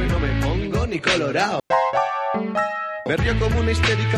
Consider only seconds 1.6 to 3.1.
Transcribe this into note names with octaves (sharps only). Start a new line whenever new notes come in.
C5 E5 F#5 G#5 A#5 C6
C#5 E5 F#5 G5 A5 D6
G3 A3
D#5 G#5 E6 A#6